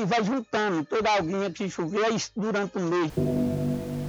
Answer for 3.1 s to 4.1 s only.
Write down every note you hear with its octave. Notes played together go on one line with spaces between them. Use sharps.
G1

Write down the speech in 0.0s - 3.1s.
vai juntando toda a aguinha que chover, aí durante um mês,